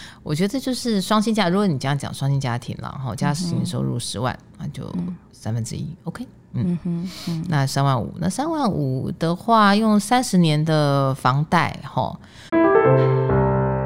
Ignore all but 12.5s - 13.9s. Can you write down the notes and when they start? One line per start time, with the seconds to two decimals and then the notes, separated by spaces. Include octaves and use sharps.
12.52 E4
12.64 G4
12.75 A4
12.85 C3 C5
13.29 C2